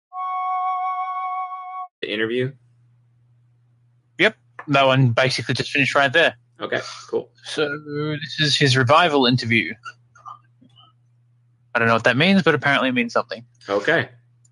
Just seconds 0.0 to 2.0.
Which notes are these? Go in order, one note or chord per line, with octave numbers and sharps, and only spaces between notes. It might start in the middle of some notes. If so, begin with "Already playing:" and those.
F#5 C#6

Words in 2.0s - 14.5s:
interview? That one basically just finished right there. Okay, cool. So this is his revival interview. I don't know what that means, but apparently it means something. Okay,